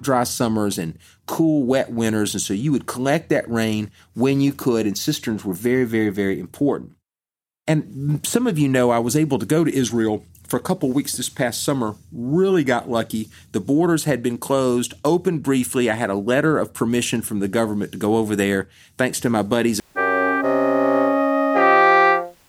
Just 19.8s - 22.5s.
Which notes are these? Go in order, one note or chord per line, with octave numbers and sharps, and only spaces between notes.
F#2 C#4 G4
C3 D#5
F3 G4